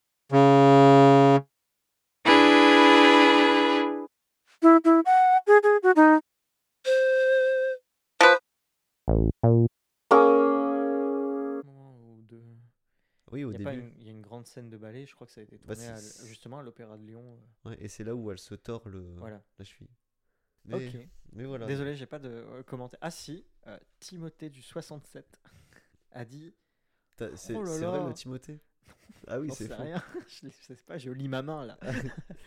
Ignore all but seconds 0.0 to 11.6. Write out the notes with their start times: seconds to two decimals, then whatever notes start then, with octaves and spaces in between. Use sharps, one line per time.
0.32 C#3
2.25 D4 E4 G#4 B4
4.63 E4
4.85 E4
5.06 F#5
5.47 G#4
5.63 G#4
5.83 F#4
5.96 D#4
6.86 C5
8.21 F3 B4 C5
9.08 A1
9.43 A#2
10.11 A#3 C#4 G#4